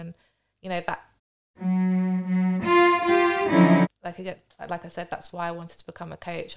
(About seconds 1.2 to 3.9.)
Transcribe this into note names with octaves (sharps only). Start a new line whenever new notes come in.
F#3
F#3
F4
F4 G4
D3 F3 F#3 C#4 D#4 E4